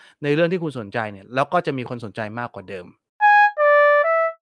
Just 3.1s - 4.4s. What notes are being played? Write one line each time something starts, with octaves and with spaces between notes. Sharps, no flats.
G#5
D5
E5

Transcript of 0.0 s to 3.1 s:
ในเรื่องที่คุณสนใจเนี่ย แล้วก็จะมีคนสนใจมากกว่าเดิม